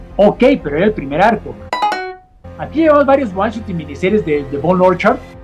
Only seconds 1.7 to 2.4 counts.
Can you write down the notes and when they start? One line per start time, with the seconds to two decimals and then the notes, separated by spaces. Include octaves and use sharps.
1.73 B5
1.82 G#4
1.92 F#4